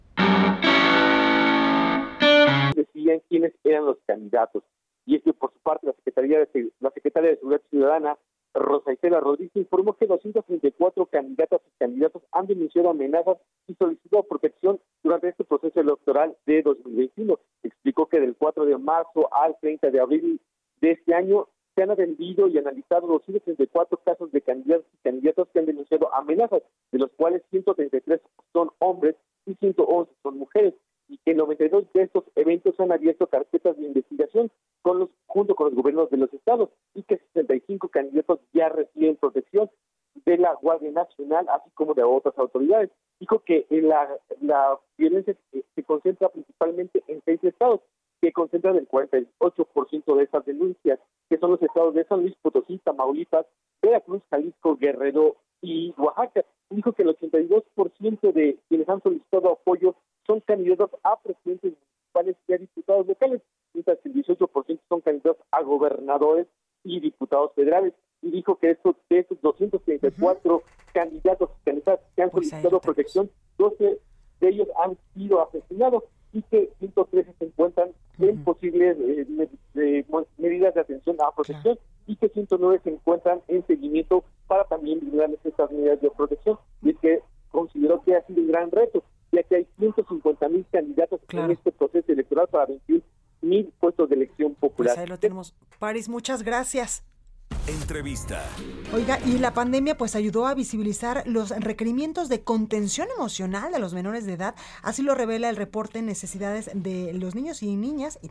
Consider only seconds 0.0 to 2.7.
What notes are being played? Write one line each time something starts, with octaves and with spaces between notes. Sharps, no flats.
F#2 G3
C#4 E4
D4
C#3